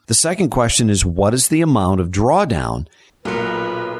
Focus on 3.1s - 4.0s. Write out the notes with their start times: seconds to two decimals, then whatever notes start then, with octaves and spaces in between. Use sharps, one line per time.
3.25 B1 A#2 F#3 F4 A#4 B4 C#7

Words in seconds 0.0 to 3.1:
The second question is what is the amount of drawdown